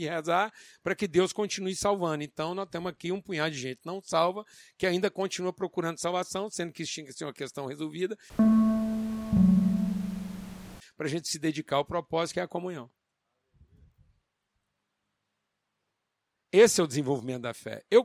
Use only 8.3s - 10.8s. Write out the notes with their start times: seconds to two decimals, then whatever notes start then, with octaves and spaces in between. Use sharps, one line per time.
8.39 A3
9.33 F#3 G#3